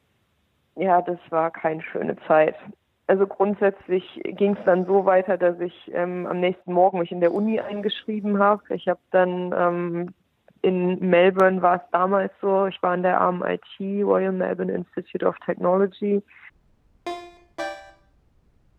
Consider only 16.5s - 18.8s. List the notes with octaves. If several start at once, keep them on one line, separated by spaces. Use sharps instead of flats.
F4
E4 D5 G5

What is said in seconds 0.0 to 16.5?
Ja, das war keine schöne Zeit. Also grundsätzlich ging es dann so weiter, dass ich ähm, am nächsten Morgen mich in der Uni eingeschrieben habe. Ich habe dann ähm, in Melbourne war es damals so, ich war in der RMIT, Royal Melbourne Institute of Technology.